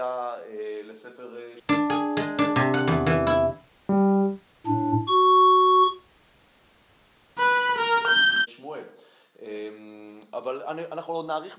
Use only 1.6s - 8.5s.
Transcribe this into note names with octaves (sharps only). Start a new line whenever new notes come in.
D4
G#4
G#3
D4
C3
F#5
E2
E3
E4
G3
A2 D4
F#4 C#6
B4
A#4
G6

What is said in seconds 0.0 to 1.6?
אה, לספר אה,